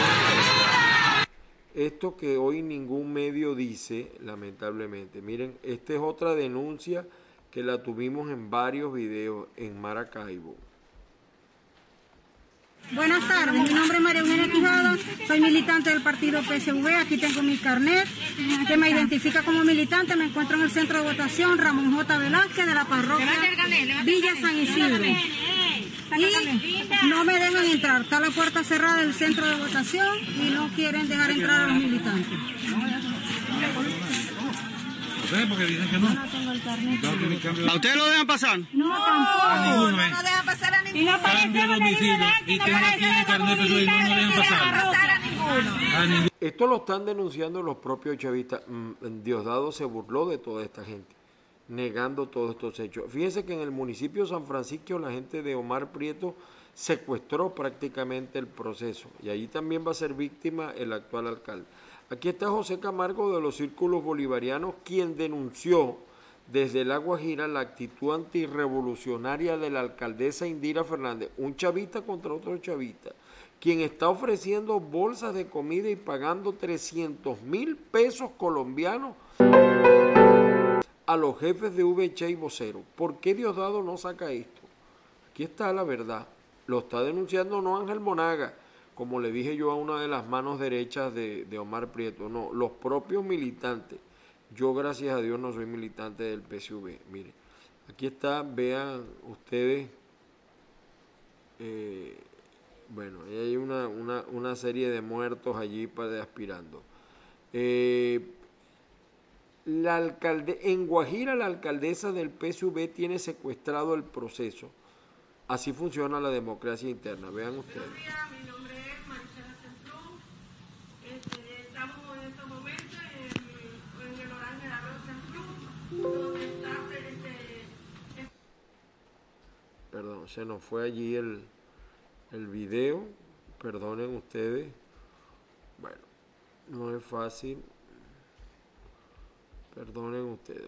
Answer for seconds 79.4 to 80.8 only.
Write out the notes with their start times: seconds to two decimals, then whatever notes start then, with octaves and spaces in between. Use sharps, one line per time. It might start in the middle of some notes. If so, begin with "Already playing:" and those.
Already playing: B2 G3 B3
79.53 C5
79.84 B4
80.15 B2 G3 B3 A4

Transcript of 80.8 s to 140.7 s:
a los jefes de VH y vocero. ¿Por qué Diosdado no saca esto? Aquí está la verdad. Lo está denunciando no Ángel Monaga, como le dije yo a una de las manos derechas de, de Omar Prieto, no, los propios militantes. Yo, gracias a Dios, no soy militante del PSV. Mire, aquí está, vean ustedes, eh, bueno, hay una, una, una serie de muertos allí para aspirando. Eh, la alcalde, en Guajira la alcaldesa del PSV tiene secuestrado el proceso. Así funciona la democracia interna. Vean ustedes. Buenos días, mi nombre es Maricela Centrón. Este, estamos en estos momentos en, en el horario de la Rosa Cruz, donde está este, Perdón, se nos fue allí el, el video. Perdonen ustedes. Bueno, no es fácil. Perdonen ustedes.